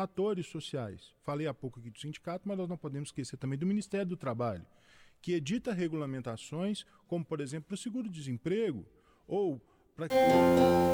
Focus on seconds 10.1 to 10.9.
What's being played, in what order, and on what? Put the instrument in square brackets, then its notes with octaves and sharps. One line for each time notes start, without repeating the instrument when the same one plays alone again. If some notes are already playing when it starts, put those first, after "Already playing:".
Already playing: [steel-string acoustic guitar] C4
[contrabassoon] E2
[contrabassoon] F2 [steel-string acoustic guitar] F3
[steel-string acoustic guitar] C4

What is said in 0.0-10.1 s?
atores sociais. Falei há pouco aqui do sindicato, mas nós não podemos esquecer também do Ministério do Trabalho, que edita regulamentações, como por exemplo o seguro-desemprego ou para